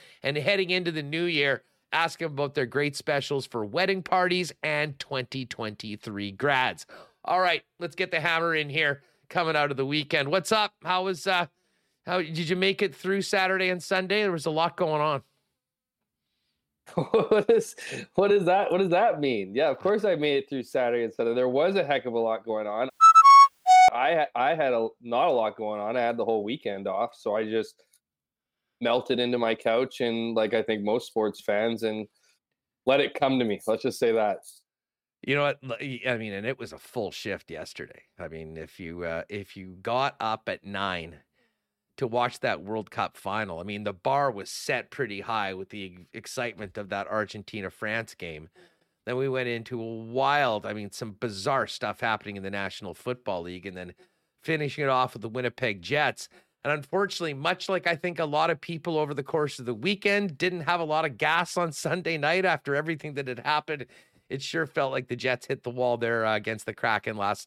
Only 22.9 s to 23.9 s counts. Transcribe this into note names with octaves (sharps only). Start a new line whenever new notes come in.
E6
E6
C#6
F#5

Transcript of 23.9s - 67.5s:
I I had a not a lot going on. I had the whole weekend off, so I just melted into my couch and like I think most sports fans and let it come to me. Let's just say that. You know what? I mean, and it was a full shift yesterday. I mean, if you uh, if you got up at nine to watch that World Cup final, I mean, the bar was set pretty high with the excitement of that Argentina France game. Then we went into a wild, I mean, some bizarre stuff happening in the National Football League, and then finishing it off with the Winnipeg Jets. And unfortunately, much like I think a lot of people over the course of the weekend didn't have a lot of gas on Sunday night after everything that had happened it sure felt like the Jets hit the wall there uh, against the Kraken last